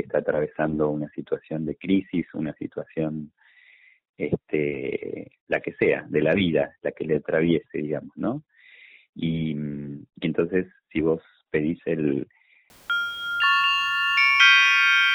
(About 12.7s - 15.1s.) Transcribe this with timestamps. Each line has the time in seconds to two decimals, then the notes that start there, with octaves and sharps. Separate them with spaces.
12.90 F6
13.40 C#6 A6 F7
13.64 F7
14.17 C#7 D7
14.40 F6 G6 B6 C#7 D#7 G7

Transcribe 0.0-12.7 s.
está atravesando una situación de crisis, una situación, este, la que sea, de la vida, la que le atraviese, digamos, ¿no? Y, entonces, si vos pedís el